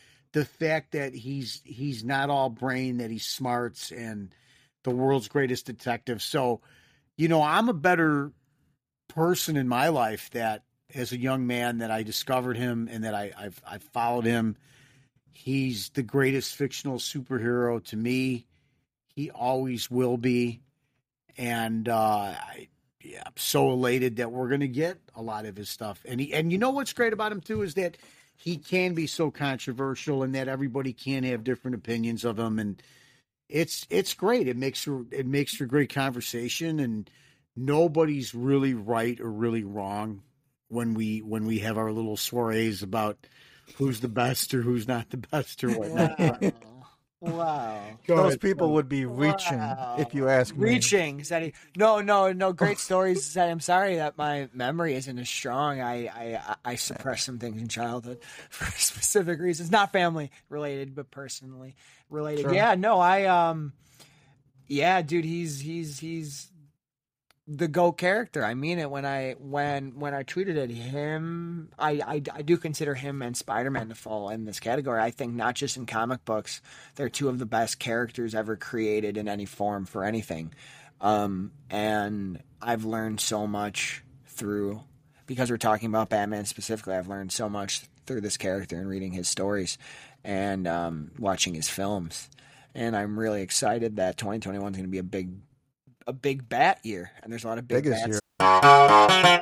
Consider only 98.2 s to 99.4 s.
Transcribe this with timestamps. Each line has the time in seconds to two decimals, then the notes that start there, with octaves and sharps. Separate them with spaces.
98.40 F#2
98.62 C#3
98.88 G#2
99.09 F#3
99.23 F3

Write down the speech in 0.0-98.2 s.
the fact that he's he's not all brain, that he's smarts and the world's greatest detective. So, you know, I'm a better person in my life that as a young man that I discovered him and that I, I've I've followed him. He's the greatest fictional superhero to me. He always will be. And uh I yeah, I'm so elated that we're gonna get a lot of his stuff. And he and you know what's great about him too is that he can be so controversial and that everybody can have different opinions of him and it's it's great. It makes for it makes for great conversation and nobody's really right or really wrong when we when we have our little soirees about who's the best or who's not the best or whatnot. Wow. Those people would be reaching if you ask me. Reaching, said he. No, no, no. Great stories. Said I'm sorry that my memory isn't as strong. I, I, I suppressed some things in childhood for specific reasons, not family related, but personally related. Sure. Yeah, no, I, um, yeah, dude, he's, he's, he's the go character. I mean it when I when when I tweeted it. Him, I I, I do consider him and Spider Man to fall in this category. I think not just in comic books, they're two of the best characters ever created in any form for anything. Um, and I've learned so much through because we're talking about Batman specifically. I've learned so much through this character and reading his stories and um, watching his films. And I'm really excited that 2021 is going to be a big a big bat year, and there's a lot of big Biggest bat year.